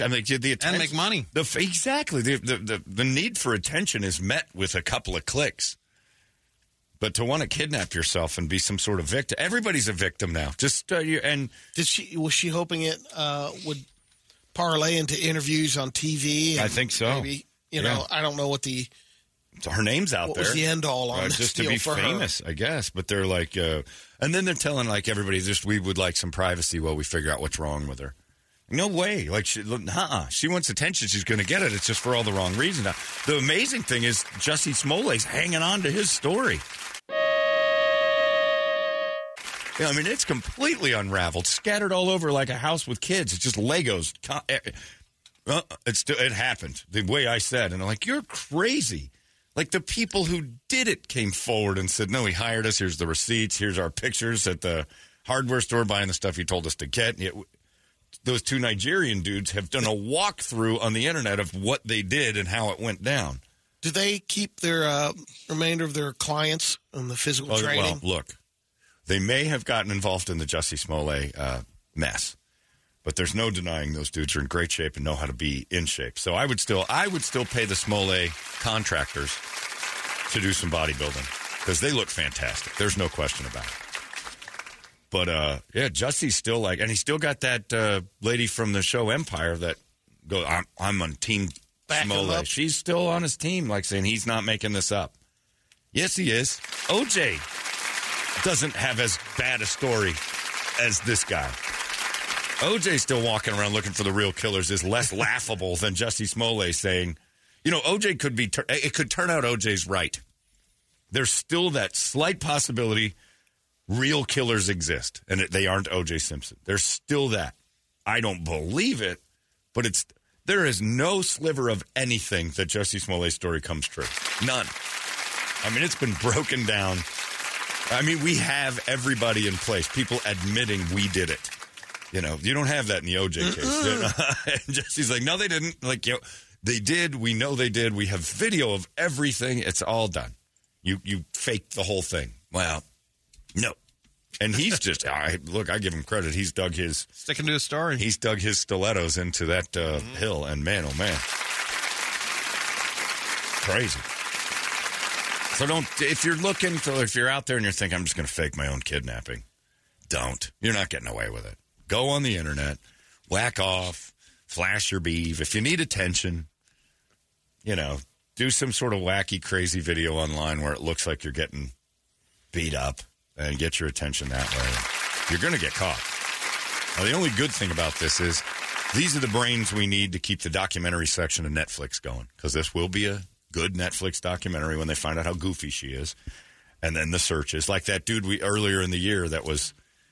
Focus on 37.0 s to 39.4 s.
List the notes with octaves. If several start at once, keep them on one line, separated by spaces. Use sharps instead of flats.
C#5 D#5